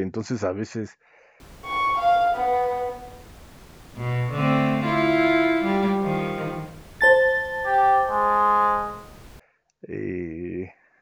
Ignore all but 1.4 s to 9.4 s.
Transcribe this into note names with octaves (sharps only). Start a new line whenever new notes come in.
C#6
F5
B3
B2
D3 A3 C4
E4 F4
G3
D#3 F3
C5 A5 A6
G4
G#3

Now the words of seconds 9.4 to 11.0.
eh,